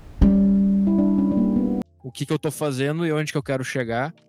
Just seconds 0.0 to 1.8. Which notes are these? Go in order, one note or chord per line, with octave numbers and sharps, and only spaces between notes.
G3 C#4
E4
D4
C#4
G3
A#3
B3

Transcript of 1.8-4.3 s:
o que, que eu tô fazendo e onde que eu quero chegar.